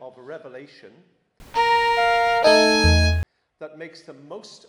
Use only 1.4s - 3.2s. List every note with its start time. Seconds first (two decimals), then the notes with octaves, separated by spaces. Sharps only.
1.56 A#4 A#5
1.98 F5
2.44 A3 D#4 A4 G#5
2.84 E2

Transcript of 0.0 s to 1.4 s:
of Revelation,